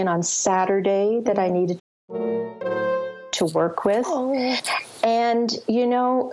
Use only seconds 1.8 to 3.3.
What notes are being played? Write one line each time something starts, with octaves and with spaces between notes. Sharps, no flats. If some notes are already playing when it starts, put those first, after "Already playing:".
A#2 F#3 A3 A#4
A2 F#3 A3 C5